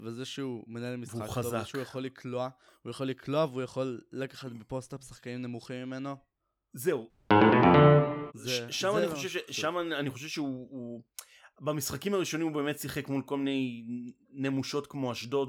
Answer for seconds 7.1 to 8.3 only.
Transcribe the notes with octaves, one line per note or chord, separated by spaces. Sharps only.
G#2
A2
B2
F2
D3